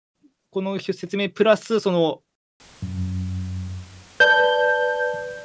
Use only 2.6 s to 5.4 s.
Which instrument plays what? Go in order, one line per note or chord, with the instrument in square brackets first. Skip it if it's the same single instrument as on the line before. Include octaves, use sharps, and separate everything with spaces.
[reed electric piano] F#2
[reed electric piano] B4 D5 A5 [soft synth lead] G6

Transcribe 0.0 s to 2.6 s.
この説明プラスその、